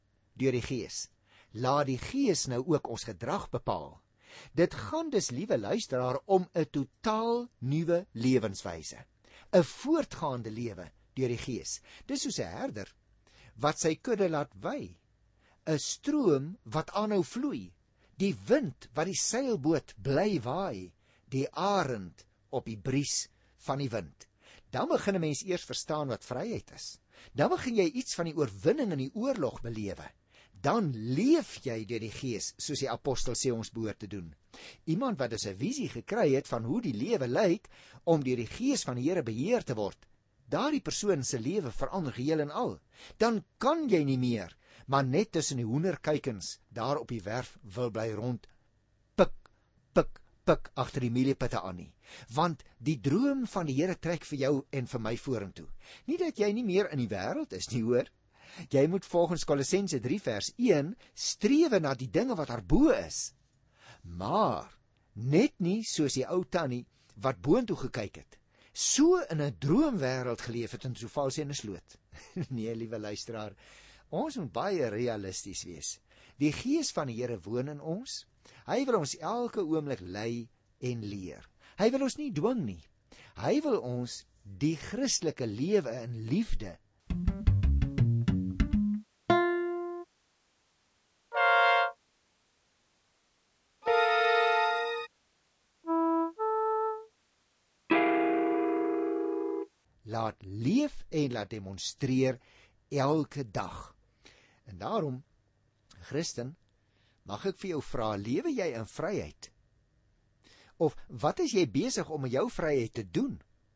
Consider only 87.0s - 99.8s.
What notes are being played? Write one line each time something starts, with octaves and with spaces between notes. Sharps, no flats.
F3
G3
G2
C#2
C#3
A#2
F#2
D4
G#3
F4
A#4 C5 C#5 F5
A4 A#4 F5 A5 D#6 A#6
E4
A4
E4 G4 G#4 A#4 F5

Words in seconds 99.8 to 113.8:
laat leef en laat demonstreer elke dag. En daarom Christen, mag ek vir jou vra, lewe jy in vryheid? Of wat is jy besig om met jou vryheid te doen?